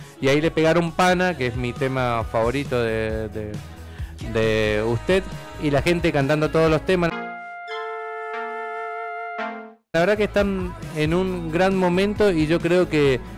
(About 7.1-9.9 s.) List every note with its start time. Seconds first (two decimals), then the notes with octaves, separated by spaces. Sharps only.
7.11 F3 A#3 G#4 F5
7.68 A4 C6 G#6 A6
8.33 A#3
9.38 A3 A#3 C4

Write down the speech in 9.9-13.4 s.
La verdad que están en un gran momento y yo creo que